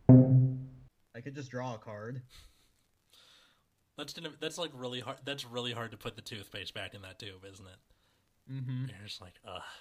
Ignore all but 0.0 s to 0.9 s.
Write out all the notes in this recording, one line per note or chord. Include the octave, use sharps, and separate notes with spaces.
C3